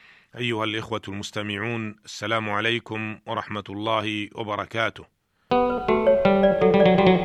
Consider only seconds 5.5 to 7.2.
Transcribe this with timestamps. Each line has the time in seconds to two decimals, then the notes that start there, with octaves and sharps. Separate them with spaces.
5.51 B3 G4
5.70 B4
5.88 A3 F#4
6.07 C#5
6.25 G3 B4
6.43 D5
6.61 F#3 A4
6.74 G3
6.80 D5
6.86 F#3
6.98 G3 F#4
7.07 F#3